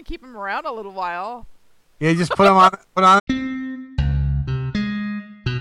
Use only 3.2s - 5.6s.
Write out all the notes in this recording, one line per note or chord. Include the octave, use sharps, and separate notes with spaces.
C4
C#2
C3
G#3
B2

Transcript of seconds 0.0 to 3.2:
to keep him around a little while. Yeah, you just put him on put on